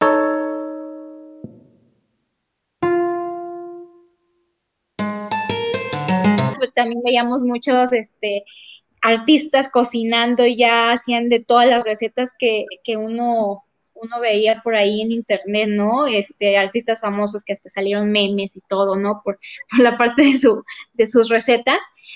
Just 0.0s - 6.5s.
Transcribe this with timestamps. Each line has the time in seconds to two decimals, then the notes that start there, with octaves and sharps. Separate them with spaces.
0.01 D#4 A4 C#5
2.82 F4
4.99 G#3
5.31 A5
5.49 A#4
5.74 C5
5.93 D3
6.08 F#3
6.24 G#3
6.38 C3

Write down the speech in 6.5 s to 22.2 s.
Pues también veíamos muchos, este, artistas cocinando ya hacían de todas las recetas que, que uno uno veía por ahí en internet, ¿no? Este, artistas famosos que hasta salieron memes y todo, ¿no? Por, por la parte de, su, de sus recetas,